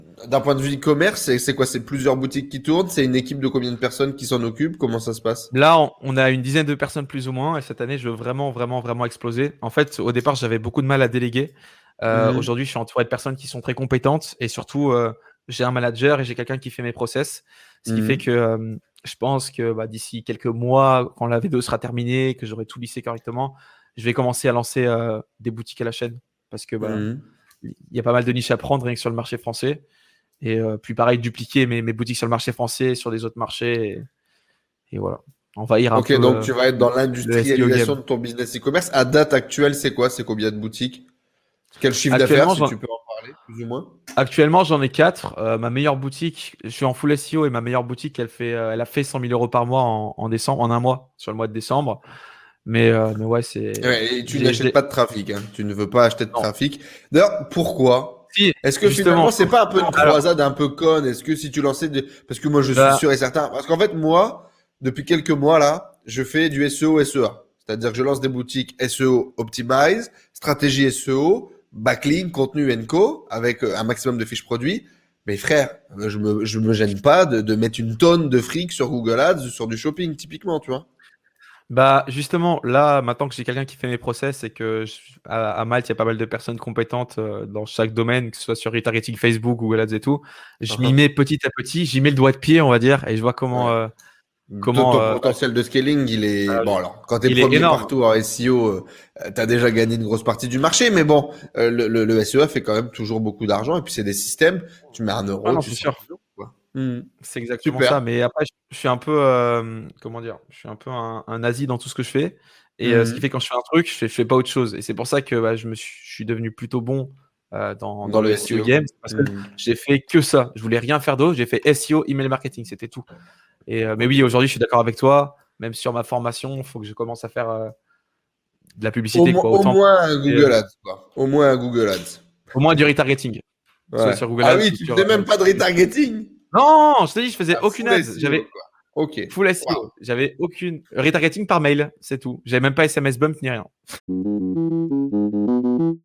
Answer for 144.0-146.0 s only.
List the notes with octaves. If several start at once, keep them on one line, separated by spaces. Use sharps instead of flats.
F#2
G#2
F#2
E3
E3
C#3
G#2
G#2
B2
B2
E3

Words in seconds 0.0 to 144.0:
D'un point de vue e-commerce, c'est quoi? C'est plusieurs boutiques qui tournent? C'est une équipe de combien de personnes qui s'en occupent? Comment ça se passe? Là, on- on a une dizaine de personnes plus ou moins, et cette année, je veux vraiment, vraiment, vraiment exploser. En fait, au départ, j'avais beaucoup de mal à déléguer. Euh, Mhm. Aujourd'hui, je suis entouré de personnes qui sont très compétentes, et surtout, euh, j'ai un manager et j'ai quelqu'un qui fait mes process, ce qui Mhm. fait que euh, je pense que bah, d'ici quelques mois, quand la V2 sera terminée, que j'aurai tout lissé correctement, je vais commencer à lancer euh, des boutiques à la chaîne, parce que bah, il y a pas mal de niches à prendre rien que sur le marché français. Et euh, puis pareil, dupliquer mes, mes boutiques sur le marché français, sur des autres marchés. et voilà. Envahir un Ok, peu. donc euh, tu vas être dans l'industrialisation de ton business e-commerce. À date actuelle, c'est quoi? C'est combien de boutiques? Quel chiffre d'affaires, si tu peux en parler, plus ou moins? Actuellement, j'en ai quatre. Euh, ma meilleure boutique, je suis en full SEO et ma meilleure boutique, elle fait, elle a fait 100 000 euros par mois en, en décembre, en un mois, sur le mois de décembre. Mais, euh, mais ouais, c'est. Ouais, et tu n'achètes pas de trafic. Hein. Tu ne veux pas acheter de Non. trafic. D'ailleurs, pourquoi Si, Est-ce que finalement, c'est pas un peu une Alors- croisade un peu conne? Est-ce que si tu lançais des... Parce que moi, je suis Bah. sûr et certain. Parce qu'en fait, moi, depuis quelques mois, là, je fais du SEO, SEA. C'est-à-dire que je lance des boutiques SEO Optimize, stratégie SEO, backlink, contenu Co, avec euh, un maximum de fiches produits. Mais frère, je me, je me gêne pas de, de mettre une tonne de fric sur Google Ads, sur du shopping, typiquement, tu vois. Bah justement, là, maintenant que j'ai quelqu'un qui fait mes process et que je- à, à Malte, il y a pas mal de personnes compétentes euh, dans chaque domaine, que ce soit sur retargeting Facebook, Google Ads et tout, je m'y mets petit à petit, j'y mets le doigt de pied, on va dire, et je vois comment. Ouais. euh, Comment, ton, ton euh, potentiel de scaling, il est Ah, bon. Alors, quand t'es il est premier énorme. partout en SEO, euh, t'as déjà gagné une grosse partie du marché, mais bon, euh, le, le, le SEA fait quand même toujours beaucoup d'argent. Et puis c'est des systèmes. Tu mets un euro, Ah non, tu c'est sors sûr. Hmm. C'est exactement Super. ça. Mais après, je, suis un peu, euh, comment dire, je suis un peu un, un nazi dans tout ce que je fais. Et euh, ce qui fait quand je fais un truc, je fais, je fais pas autre chose. Et c'est pour ça que bah, je me suis, je suis devenu plutôt bon euh, dans, Dans dans, le SEO. SEO game. Parce que Hmm. j'ai fait que ça. Je voulais rien faire d'autre. J'ai fait SEO, email marketing, c'était tout. Et mais oui, aujourd'hui, je suis d'accord avec toi. Même sur ma formation, il faut que je commence à faire de la Au, publicité, mo- quoi. au Autant, moins un Google Ads, quoi. Au moins un Google Ads. au moins du retargeting. Soit Ouais. sur Google ah Ads, oui, ou tu sur- faisais même pas de retargeting. Non, je t'ai dit, je faisais Ah, aucune. SEO, J'avais. Ok. Full SEO. Wow. J'avais aucune retargeting par mail, c'est tout. J'avais même pas SMS bump ni rien.